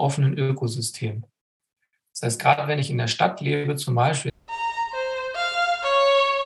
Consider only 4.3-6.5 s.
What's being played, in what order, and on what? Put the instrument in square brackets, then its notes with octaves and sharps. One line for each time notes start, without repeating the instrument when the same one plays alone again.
[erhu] A#5
C5
F5
C#5